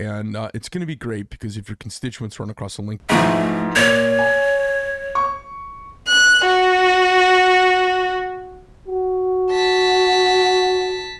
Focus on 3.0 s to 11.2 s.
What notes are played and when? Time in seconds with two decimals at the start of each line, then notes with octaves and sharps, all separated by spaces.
3.10 G#2 E3 F3 A3
3.76 A#2 C#5
4.19 G#5
5.15 C#6
6.07 F#6
6.46 F#4
8.88 F#4
9.50 A5 B6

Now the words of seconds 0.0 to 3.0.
And uh, it's going to be great because if your constituents run across a link